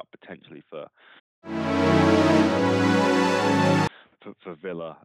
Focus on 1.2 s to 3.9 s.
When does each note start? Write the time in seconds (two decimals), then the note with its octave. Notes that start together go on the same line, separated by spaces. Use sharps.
1.42 F#2 D#3 A3 C#4 E4
1.90 D#4
2.37 G#2 F#3 C#4 B4
2.85 A5
3.33 G#2 D#3 F#3 C#4 A5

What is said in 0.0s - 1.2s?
up potentially for